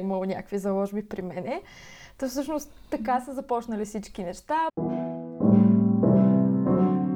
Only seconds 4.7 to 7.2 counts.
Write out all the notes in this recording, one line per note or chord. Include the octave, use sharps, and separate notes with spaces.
E3 B3 E4
A2 G3 C4
C3 E3 G3 C4 E4
D3 F#3 C4 F#4